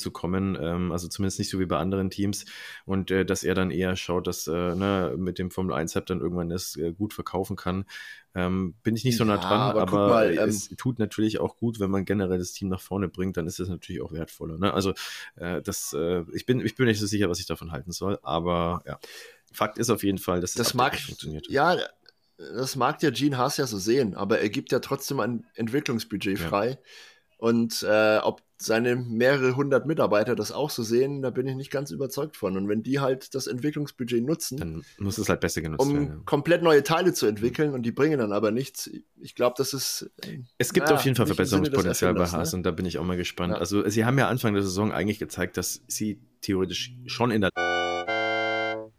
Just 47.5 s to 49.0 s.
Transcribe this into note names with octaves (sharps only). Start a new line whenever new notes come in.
F2 F#5 D6 F#6
A2 F5 G5